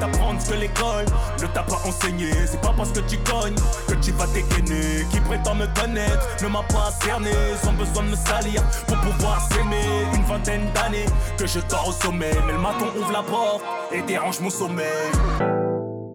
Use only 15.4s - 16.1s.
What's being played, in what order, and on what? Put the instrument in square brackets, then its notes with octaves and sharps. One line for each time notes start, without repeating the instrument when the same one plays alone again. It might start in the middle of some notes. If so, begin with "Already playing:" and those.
Already playing: [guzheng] A2 E3 G3 B3 B4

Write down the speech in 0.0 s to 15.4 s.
T'apprendre ce que l'école ne t'a pas enseigné. C'est pas parce que tu cognes que tu vas dégainer. Qui prétend me connaître ne m'a pas cerné. Sans besoin de me salir pour pouvoir s'aimer. Une vingtaine d'années que je dors au sommet. Mais le maton ouvre la porte et dérange mon sommeil